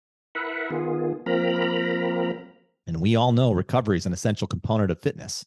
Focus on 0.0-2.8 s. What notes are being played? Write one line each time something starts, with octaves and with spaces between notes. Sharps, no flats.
E4 A#4 B4 E5 F#5
D#3 B3 F4 G#4
F3 A#3 C4 A#4 A#5 B5